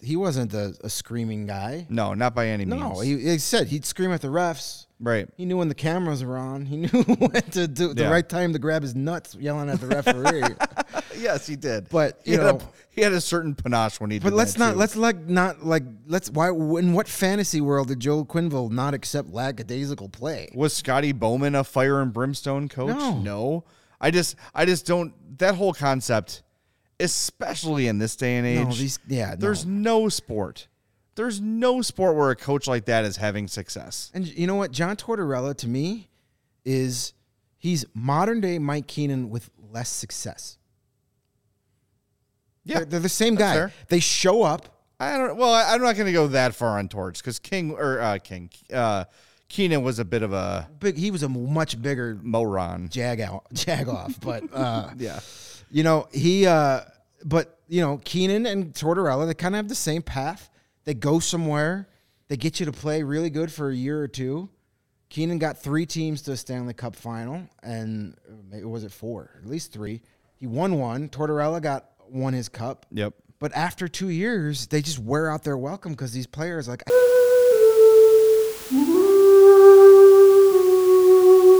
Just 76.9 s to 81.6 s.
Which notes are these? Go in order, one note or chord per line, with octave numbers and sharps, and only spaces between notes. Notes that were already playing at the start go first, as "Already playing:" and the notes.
Already playing: B4
A4
C4
D4
E4
F#4
G4
F#4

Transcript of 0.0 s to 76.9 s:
He wasn't a, a screaming guy. no, not by any means. No, he, he said he'd scream at the refs. right. He knew when the cameras were on. He knew when to do the right time to grab his nuts, yelling at the referee. Yes, he did. But, he you had know- a, he had a certain panache when he. but let's not too. let's like not like let's why in what fantasy world did Joel Quenneville not accept lackadaisical play? Was Scotty Bowman a fire and brimstone coach? No. I just I just don't that whole concept, especially in this day and age. No, these yeah. there's no. no sport. There's no sport where a coach like that is having success. and you know what? John Tortorella to me is he's modern day Mike Keenan with less success. Yeah, They're, they're the same guy. They show up. I don't. Well, I, I'm not going to go that far on torch because King or uh, King uh, Keenan was a bit of a Big. He was a much bigger moron. jag out, jag off, but uh, Yeah, You know, he uh but you know, Keenan and Tortorella, they kind of have the same path. They go somewhere, they get you to play really good for a year or two. Keenan got three teams to a Stanley Cup final, and uh, maybe was it four? At least three. He won one. Tortorella got won his cup. Yep. But after two years, they just wear out their welcome because these players like I